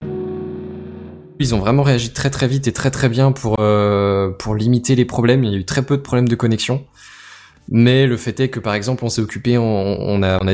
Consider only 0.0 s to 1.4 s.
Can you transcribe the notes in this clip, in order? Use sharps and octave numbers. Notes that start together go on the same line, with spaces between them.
F2 D3 E3 G#3 A#3 F#4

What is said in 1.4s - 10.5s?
Ils ont vraiment réagi très très vite et très très bien pour euh, pour limiter les problèmes. Il y a eu très peu de problèmes de connexion. Mais le fait est que par exemple, on s'est occupé, on, on a, on a